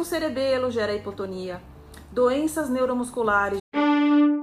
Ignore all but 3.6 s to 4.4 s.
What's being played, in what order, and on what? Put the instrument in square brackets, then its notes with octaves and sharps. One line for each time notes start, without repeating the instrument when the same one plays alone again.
[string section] D4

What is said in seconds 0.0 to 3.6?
no cerebelo gera hipotonia. Doenças neuromusculares